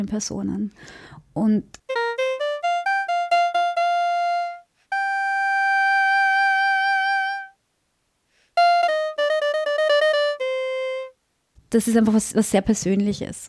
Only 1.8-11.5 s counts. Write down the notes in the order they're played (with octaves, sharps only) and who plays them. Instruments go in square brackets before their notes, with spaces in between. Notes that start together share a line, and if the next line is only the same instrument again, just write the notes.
[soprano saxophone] C5
A#4
C5
D5
F5
G5
F5
F5
F5
F5
G5
F5
F5
D#5
D5
D#5
D5
D#5
D5
D#5
D5
D#5
D5
C5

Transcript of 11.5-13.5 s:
das ist einfach was, was sehr Persönliches.